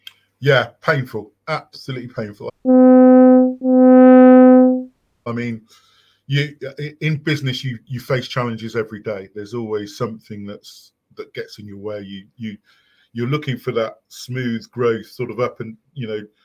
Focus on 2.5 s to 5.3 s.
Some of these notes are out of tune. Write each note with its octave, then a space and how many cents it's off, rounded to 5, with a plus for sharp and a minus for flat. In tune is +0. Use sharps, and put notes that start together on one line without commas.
C4 -45
C4 -45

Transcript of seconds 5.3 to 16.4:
I mean you in business you you face challenges every day there's always something that's that gets in your way you you you're looking for that smooth growth sort of up and you know